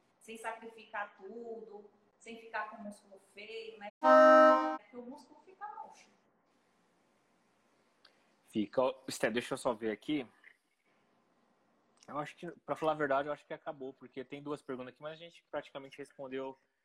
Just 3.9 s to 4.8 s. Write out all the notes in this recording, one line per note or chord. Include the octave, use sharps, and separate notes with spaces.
C4 D#4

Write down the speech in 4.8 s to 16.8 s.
Porque o músculo fica murcho. Fica. Sté, deixa eu só ver aqui. Eu acho que, para falar a verdade, eu acho que acabou, porque tem duas perguntas aqui, mas a gente praticamente respondeu